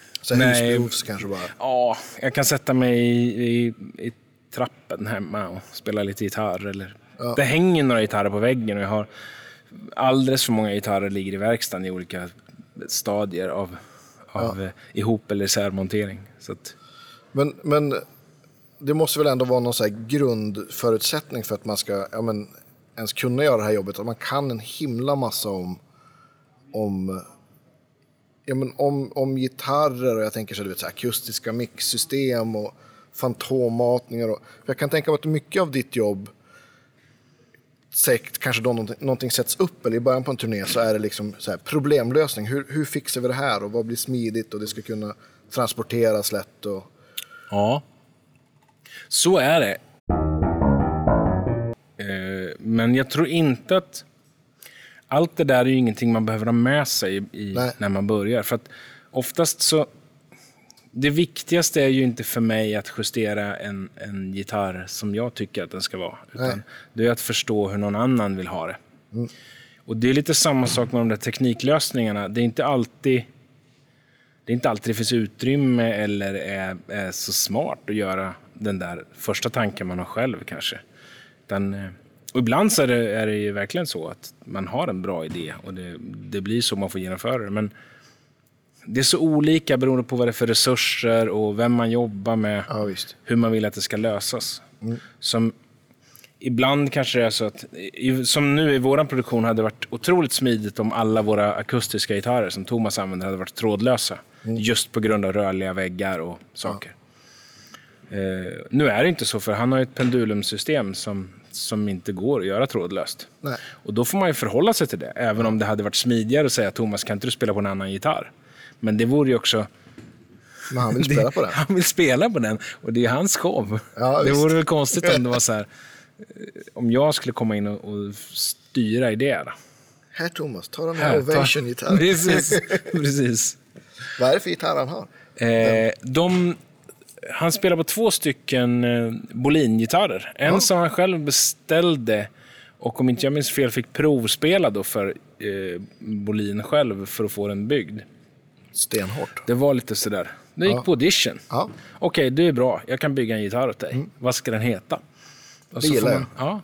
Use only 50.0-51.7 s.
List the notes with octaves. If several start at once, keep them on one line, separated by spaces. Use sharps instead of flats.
D#2
E2
C#2
D#2
A1
F#2
A#2